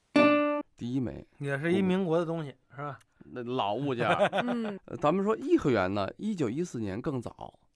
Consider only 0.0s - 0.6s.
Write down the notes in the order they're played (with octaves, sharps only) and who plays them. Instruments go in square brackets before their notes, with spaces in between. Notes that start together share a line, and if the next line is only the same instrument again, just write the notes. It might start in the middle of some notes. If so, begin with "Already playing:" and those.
[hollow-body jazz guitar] D4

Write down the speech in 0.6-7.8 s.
第一枚也是一民国的东西，是吧？那老物件儿。嗯呃咱们说颐和园呢，一九一四年更早，